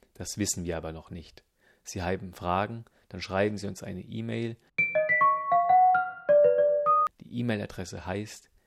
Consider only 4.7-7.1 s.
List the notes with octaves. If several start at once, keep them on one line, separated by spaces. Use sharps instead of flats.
D7
D#5
B6
C#6
F5
F#5
F6
D5
B4
D5
D#6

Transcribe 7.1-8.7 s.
Die E-Mail-Adresse heißt